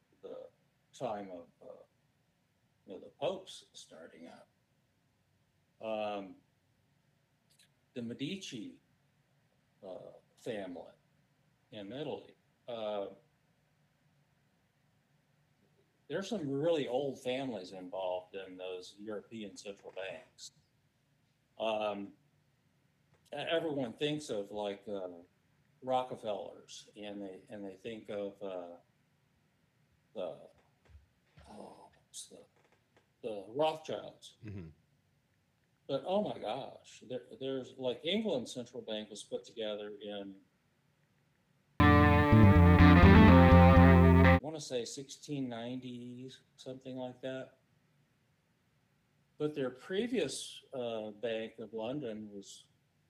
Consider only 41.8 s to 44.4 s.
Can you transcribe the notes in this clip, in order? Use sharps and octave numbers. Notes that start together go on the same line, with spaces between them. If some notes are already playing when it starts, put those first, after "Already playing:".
Already playing: F2 A2 D3
A2
G2
F2
F2 D3
F3
E2 G2 G3
G2 A3
F2 C3
F2
F2
C3